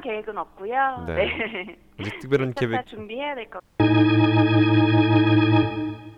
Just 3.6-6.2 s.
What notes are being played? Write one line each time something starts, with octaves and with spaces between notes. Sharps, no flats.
A2 D#4 G#5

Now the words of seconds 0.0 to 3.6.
계획은 없고요. 네. 네. 아직 특별한 차차 계획 준비해야 될것